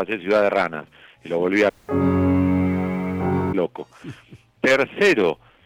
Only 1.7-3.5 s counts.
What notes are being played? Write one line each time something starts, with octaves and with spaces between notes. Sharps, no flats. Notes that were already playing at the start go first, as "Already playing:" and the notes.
F#2 C#3 F#3 C#4 G#4
D#2 C#3 F#3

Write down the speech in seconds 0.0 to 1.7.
a ser ciudad de ranas y lo volvía